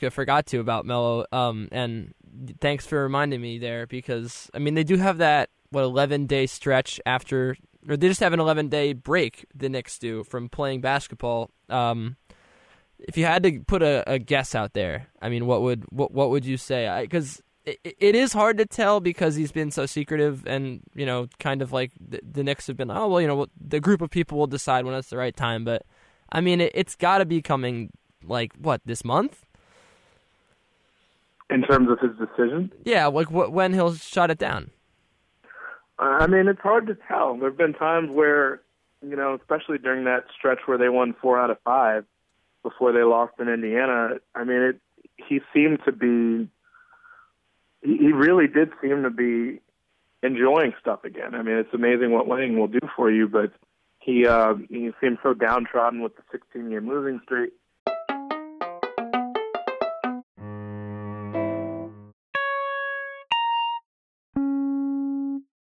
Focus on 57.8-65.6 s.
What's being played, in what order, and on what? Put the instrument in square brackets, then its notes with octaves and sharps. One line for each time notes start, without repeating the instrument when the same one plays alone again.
[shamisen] E5
C#4
D#4
F3
B4
A#3
B3
A4
F5
C5
E5
B3
[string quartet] G#2
[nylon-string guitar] E2 C4 E4
[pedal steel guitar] C#5
A#5
[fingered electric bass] C#4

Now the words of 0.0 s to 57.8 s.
I forgot to about Melo. Um, and thanks for reminding me there because I mean they do have that what 11 day stretch after, or they just have an 11 day break. The Knicks do from playing basketball. Um, if you had to put a, a guess out there, I mean, what would what what would you say? Because it, it is hard to tell because he's been so secretive and you know kind of like the, the Knicks have been oh well you know the group of people will decide when it's the right time. But I mean it, it's got to be coming like what this month? In terms of his decision? Yeah like wh- when he'll shut it down. I mean it's hard to tell. There've been times where you know especially during that stretch where they won 4 out of 5 before they lost in Indiana I mean it he seemed to be he really did seem to be enjoying stuff again. I mean, it's amazing what winning will do for you, but he uh, he seemed so downtrodden with the 16 game losing streak.